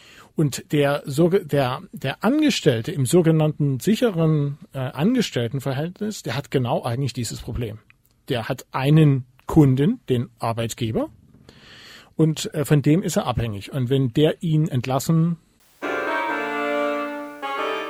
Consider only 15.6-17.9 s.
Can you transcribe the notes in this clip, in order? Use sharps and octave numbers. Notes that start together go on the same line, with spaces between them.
F#2 A2 C3 G#3 D4 F4
D#4 E4 C#5
D3 A#3 D4
C#4 G#4
D3 A3 D#4 E4 G4 D5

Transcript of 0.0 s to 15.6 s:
Und der, der, der Angestellte im sogenannten sicheren äh, Angestelltenverhältnis, der hat genau eigentlich dieses Problem. Der hat einen Kunden, den Arbeitgeber, und äh, von dem ist er abhängig. Und wenn der ihn entlassen